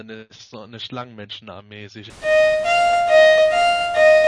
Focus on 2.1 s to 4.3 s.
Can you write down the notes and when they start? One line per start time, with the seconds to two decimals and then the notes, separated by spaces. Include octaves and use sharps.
2.24 D#5
2.66 F5
3.09 D#5
3.53 F5
3.96 D#5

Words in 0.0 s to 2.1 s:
eine, eine Schlangenmenschenarmee sich